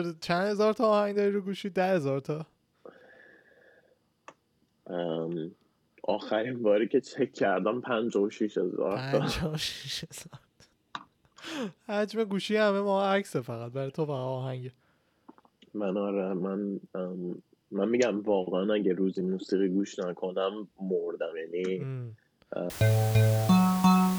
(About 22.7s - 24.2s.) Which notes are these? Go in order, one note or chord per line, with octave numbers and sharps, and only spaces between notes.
A2
A2
F#3
F#3